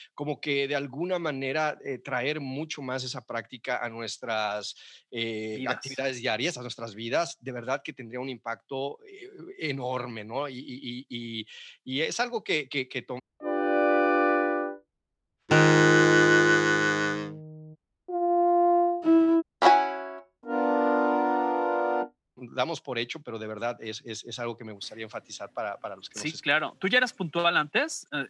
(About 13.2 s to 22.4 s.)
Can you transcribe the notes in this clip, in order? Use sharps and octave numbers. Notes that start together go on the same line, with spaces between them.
D4 F4 G4 B4 D5
G#2 D#3 F4 F#6
F4
E4
F3 C#4 E4 F#4 G#5
B3 D4 F4 A#4